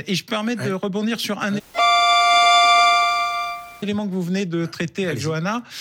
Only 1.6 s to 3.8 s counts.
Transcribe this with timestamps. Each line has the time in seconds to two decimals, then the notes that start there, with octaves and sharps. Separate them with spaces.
1.75 F5 D6